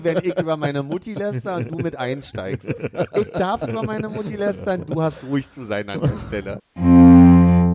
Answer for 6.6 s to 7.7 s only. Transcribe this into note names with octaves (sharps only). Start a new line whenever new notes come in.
F2 C4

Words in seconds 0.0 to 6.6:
wenn ich über meine Mutti läster und du mit einsteigst. Ich darf über meine Mutti lästern, du hast ruhig zu sein an der Stelle.